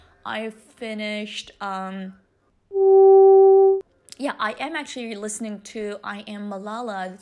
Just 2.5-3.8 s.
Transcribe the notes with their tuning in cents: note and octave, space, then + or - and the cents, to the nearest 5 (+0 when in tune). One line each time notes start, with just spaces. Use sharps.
G4 -20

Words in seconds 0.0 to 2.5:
I finished um,